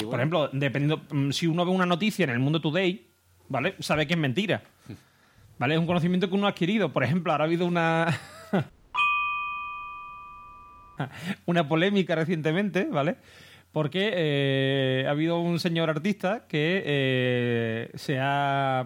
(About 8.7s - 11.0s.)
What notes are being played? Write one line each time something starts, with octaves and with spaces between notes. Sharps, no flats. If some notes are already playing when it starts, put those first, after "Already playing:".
B5 D6 D#7 G7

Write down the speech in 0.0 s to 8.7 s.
Por ejemplo, dependiendo si uno ve una noticia en el Mundo Today, ¿vale? Sabe que es mentira. ¿Vale? Es un conocimiento que uno ha adquirido. Por ejemplo, ahora ha habido una,